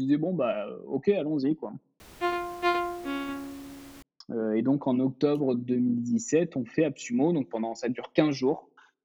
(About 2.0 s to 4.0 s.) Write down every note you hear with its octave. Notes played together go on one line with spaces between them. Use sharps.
F4
F4
C#4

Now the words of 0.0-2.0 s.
disait, bon, bah, ok, allons-y, quoi.